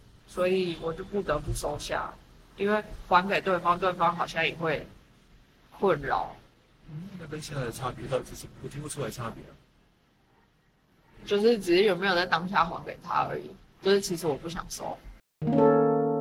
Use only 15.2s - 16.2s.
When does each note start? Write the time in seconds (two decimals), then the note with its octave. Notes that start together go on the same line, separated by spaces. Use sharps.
15.42 D#3
15.47 A#3
15.53 C#4
15.58 A4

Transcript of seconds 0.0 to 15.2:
所以我就不得不收下，因为还给对方，对方好像也会困扰。嗯，那跟现在的差别到底是什么？我听不出来差别啊。就是只是有没有在当下还给他而已。就是其实我不想收，